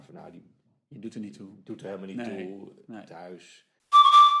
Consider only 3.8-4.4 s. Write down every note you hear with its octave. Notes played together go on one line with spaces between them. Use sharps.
D6
C#6
D6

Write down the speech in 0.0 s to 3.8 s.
Van nou, die Je doet er niet toe. doet er helemaal niet Nee, toe, nee. thuis.